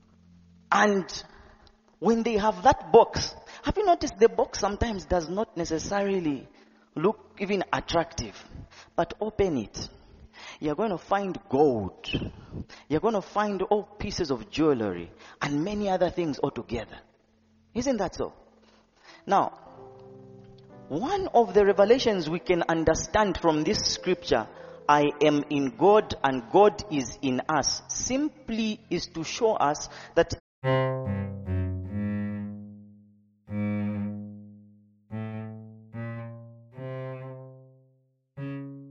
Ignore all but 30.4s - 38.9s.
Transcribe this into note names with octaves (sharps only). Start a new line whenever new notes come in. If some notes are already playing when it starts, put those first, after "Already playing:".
C3
G2
F#2
G#2
G#2
A2
A#2
C3
C#3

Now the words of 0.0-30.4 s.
And when they have that box, have you noticed the box sometimes does not necessarily look even attractive, but open it. You're going to find gold. You're going to find all pieces of jewelry and many other things altogether. Isn't that so? Now, one of the revelations we can understand from this scripture I am in God and God is in us simply is to show us that